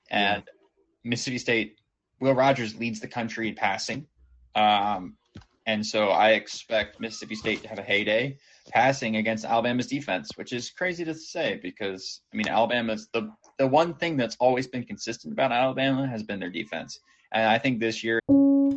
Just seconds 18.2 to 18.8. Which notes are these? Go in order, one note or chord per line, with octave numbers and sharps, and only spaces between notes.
C#4